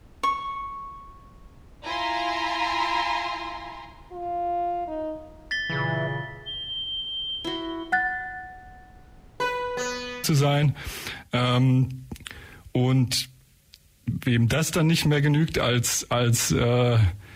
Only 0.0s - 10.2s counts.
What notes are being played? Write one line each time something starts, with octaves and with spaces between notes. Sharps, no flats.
C#6
E4 F4 G#5 A#5 C6
F4
D#4
A6 B6 G7
A#2 C#3 E3
G7
E4 F#4
F#5 F#6 A6
B4
B3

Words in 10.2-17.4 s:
zu sein. Ähm, und wem das dann nicht mehr genügt als als äh,